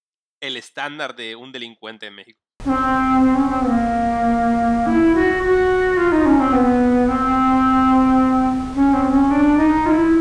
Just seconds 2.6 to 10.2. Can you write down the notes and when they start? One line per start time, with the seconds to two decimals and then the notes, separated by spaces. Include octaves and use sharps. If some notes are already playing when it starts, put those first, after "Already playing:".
2.65 C#4
2.69 C4
3.21 C4
3.34 C#4
3.48 C4
3.62 B3
3.67 A#3
4.87 E4
5.15 F#4
5.43 F#4
5.97 F4
6.12 D#4
6.25 C#4
6.40 C4
6.53 B3
7.08 C4
8.75 C#4
8.93 C4
9.11 C#4
9.31 D4
9.57 D#4
9.86 F4
9.91 E4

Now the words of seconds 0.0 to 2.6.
el estándar de un delincuente en México.